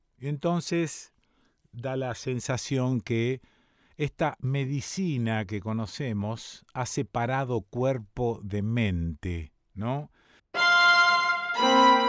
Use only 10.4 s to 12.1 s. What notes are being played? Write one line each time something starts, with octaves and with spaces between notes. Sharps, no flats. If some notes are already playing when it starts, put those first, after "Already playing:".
F5 C6
A#3 C4 B5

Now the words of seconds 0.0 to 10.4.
Y entonces da la sensación que esta medicina que conocemos ha separado cuerpo de mente, ¿no?